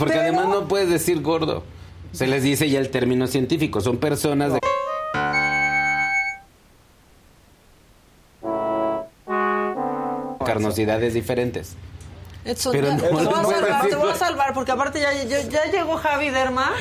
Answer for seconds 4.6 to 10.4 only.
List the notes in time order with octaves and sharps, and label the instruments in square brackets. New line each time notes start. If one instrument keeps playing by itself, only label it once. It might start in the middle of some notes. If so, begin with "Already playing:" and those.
[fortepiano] C5 C#5
[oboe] D#5
[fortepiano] D2 [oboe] F#5
[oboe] G5 [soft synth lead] C#7
[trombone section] C#2 A2 F#3 E4
G#3 F#4
D3 B3 C4